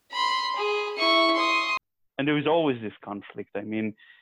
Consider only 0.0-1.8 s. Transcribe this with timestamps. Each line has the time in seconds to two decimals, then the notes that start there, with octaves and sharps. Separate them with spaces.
0.12 B5 C6
0.56 G#4
0.98 E4 C#6
1.35 C6 D#6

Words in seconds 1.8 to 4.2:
And there is always this conflict. I mean,